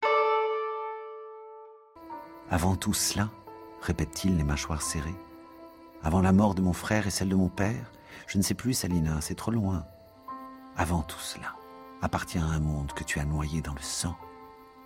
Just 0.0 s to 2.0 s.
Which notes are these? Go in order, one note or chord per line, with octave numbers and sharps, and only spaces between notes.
A4 D5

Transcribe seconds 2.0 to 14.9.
Avant tout cela, répète-t-il les mâchoires serrées. Avant la mort de mon frère et celle de mon père, je ne sais plus, Salina, c'est trop loin. Avant tout cela, appartient à un monde que tu as noyé dans le sang.